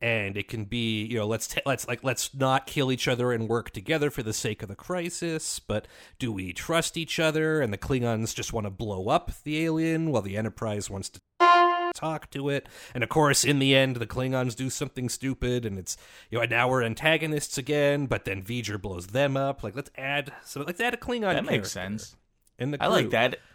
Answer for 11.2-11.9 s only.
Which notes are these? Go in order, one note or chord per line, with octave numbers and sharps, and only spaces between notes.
F4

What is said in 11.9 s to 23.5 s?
talk to it. And of course in the end the klingons do something stupid and it's you know now we're antagonists again but then v'ger blows them up. Like let's add so let's add a klingon that makes sense. in the i like that.